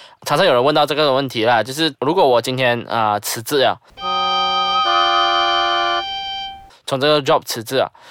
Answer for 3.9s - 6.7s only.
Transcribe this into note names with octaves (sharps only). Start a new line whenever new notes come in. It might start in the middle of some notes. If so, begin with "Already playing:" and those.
F#3 G5 D#6
F4 D5 F#6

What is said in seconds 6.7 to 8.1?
从这个 job 辞职啊，